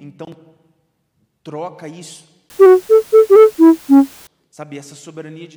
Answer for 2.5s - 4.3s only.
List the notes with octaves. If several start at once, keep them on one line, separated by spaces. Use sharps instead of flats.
G4
F#4
A4
A4
G4
A4
E4
C#4